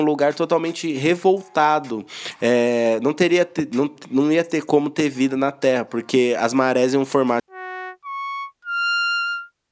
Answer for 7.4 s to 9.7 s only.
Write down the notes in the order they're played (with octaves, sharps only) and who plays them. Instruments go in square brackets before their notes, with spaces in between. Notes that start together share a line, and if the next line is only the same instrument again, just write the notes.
[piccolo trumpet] F#4
C#6
F6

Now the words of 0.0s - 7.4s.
lugar totalmente revoltado. É, não, teria te- não, não ia ter como ter vida na Terra, porque as marés iam formar